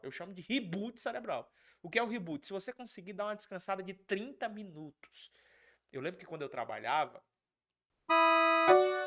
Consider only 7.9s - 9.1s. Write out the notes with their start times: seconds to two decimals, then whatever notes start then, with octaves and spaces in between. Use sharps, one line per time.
8.10 E4 B5 D#6
8.68 F#4 D5